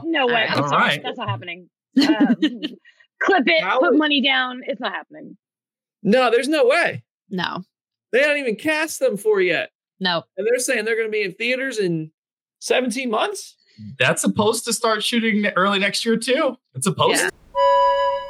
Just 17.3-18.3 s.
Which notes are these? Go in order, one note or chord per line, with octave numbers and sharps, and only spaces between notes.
C#5 B5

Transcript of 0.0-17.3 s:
No way. I'm All sorry. right. That's not happening. Um, clip it. How put is- money down. It's not happening. No, there's no way. No. They haven't even cast them for yet. No. And they're saying they're going to be in theaters in 17 months. That's supposed to start shooting early next year too. It's supposed Yeah.